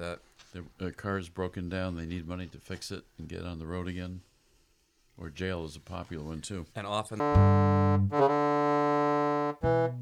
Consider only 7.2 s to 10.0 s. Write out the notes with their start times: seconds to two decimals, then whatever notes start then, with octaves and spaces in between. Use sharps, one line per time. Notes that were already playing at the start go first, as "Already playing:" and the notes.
Already playing: D3
7.35 G2
8.11 D3
8.18 C#3
8.27 D3
9.63 B2 E3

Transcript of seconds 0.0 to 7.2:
that Their, their car is broken down. They need money to fix it and get on the road again. Or jail is a popular one too. And often